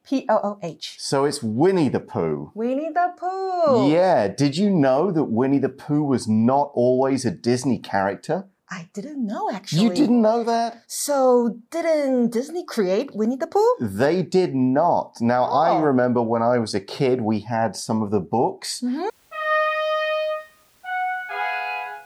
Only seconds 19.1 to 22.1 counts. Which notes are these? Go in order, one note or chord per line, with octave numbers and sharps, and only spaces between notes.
D#5
F#5
G#4 B4 F5 F#5 G#5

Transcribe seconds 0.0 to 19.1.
P O O H. So it's Winnie the Pooh. Winnie the Pooh. Yeah, did you know that Winnie the Pooh was not always a Disney character? I didn't know actually. You didn't know that? So didn't Disney create Winnie the Pooh? They did not. Now, I Oh. remember when I was a kid, we had some of the books, Mm-hmm.